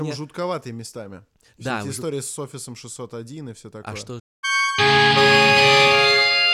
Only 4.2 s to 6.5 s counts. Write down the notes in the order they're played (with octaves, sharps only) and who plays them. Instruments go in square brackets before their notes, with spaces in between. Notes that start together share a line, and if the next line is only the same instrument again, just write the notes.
[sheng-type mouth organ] C#6 G6
[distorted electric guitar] A2 C#3 [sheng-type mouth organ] G#4
[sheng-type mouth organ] G#4 C#5 D#6
[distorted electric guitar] B3 D5
F5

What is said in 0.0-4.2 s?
мне... жутковатые местами. Да. Истории с офисом 601 и все такое. А что,